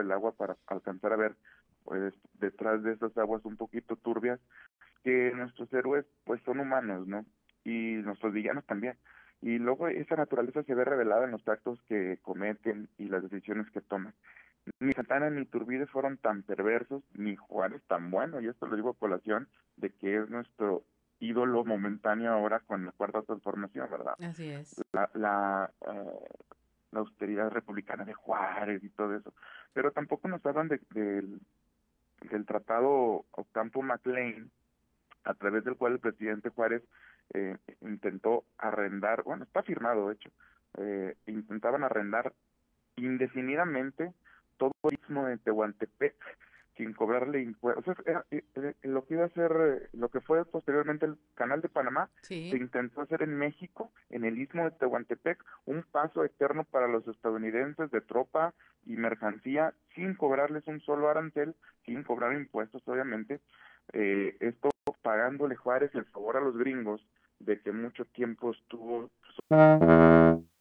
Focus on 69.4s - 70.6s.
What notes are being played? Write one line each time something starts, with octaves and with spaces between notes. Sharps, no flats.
D#3
E2